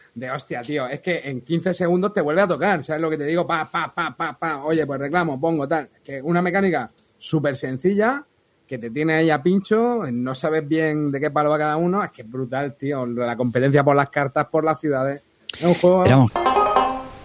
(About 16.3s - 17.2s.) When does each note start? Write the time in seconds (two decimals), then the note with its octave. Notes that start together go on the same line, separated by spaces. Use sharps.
16.36 F4
16.46 C4
16.56 G#4
16.66 D#5
16.76 C4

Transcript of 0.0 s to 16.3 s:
de hostia, tío, es que en 15 segundos te vuelve a tocar, ¿sabes lo que te digo? Pa, pa, pa, pa, pa, oye, pues reclamo, pongo tal. Que una mecánica súper sencilla, que te tiene ahí a pincho, no sabes bien de qué palo va cada uno, es que es brutal, tío. La competencia por las cartas, por las ciudades. Un juego...